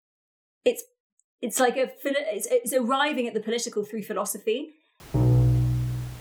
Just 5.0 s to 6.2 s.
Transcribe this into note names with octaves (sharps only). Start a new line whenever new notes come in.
B1